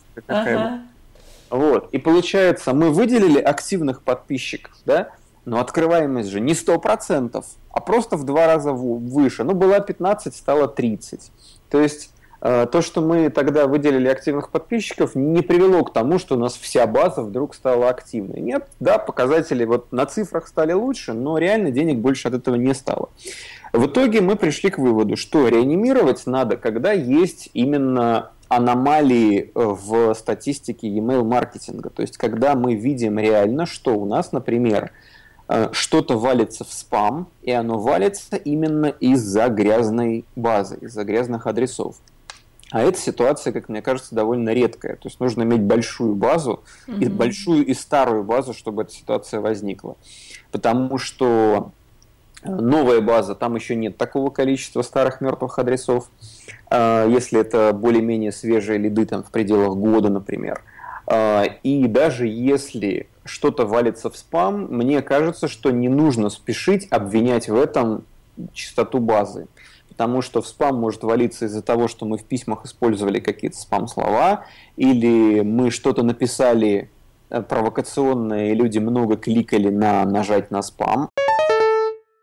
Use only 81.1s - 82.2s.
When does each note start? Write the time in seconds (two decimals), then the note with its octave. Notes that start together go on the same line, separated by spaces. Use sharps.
81.17 C#5
81.28 A5
81.39 D#5
81.49 A4
81.60 A4